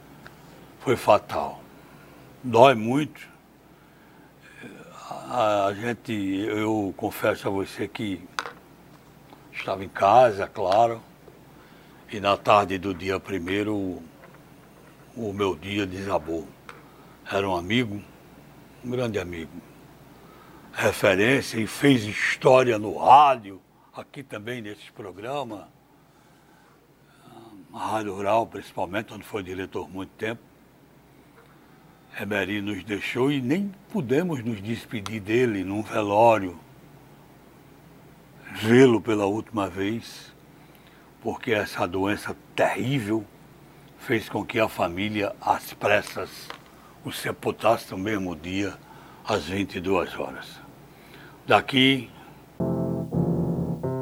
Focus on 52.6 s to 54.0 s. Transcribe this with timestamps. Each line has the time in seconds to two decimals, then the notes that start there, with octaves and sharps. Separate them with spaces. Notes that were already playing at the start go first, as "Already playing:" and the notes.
Already playing: F2 C3 E3 A3 C4
53.11 F1 E2 C#3 F3 A#3
53.83 C3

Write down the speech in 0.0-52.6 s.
foi fatal. Dói muito. A, gente, eu confesso a você que estava em casa, claro, e na tarde do dia primeiro o, meu dia desabou. Era um amigo, um grande amigo, referência e fez história no rádio aqui também nesse programa, a Rádio Rural principalmente, onde foi diretor muito tempo. Emery nos deixou e nem pudemos nos despedir dele num velório, vê-lo pela última vez, porque essa doença terrível fez com que a família, às pressas, o sepultasse no mesmo dia, às 22 horas. Daqui